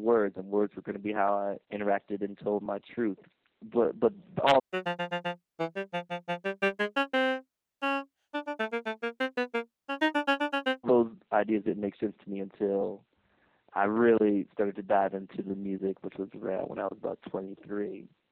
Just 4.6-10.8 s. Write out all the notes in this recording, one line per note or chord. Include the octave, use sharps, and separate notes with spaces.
F#3
F3
F3
F3
F3
E3
G3
F3
F3
F3
G3
G3
G#3
C#4
C4
C#4
D4
D4
A3
A#3
A3
A#3
C4
B3
A#3
C#4
D#4
D4
C#4
D4
C#4
C4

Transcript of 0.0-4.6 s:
words, and words were going to be how I interacted and told my truth but but all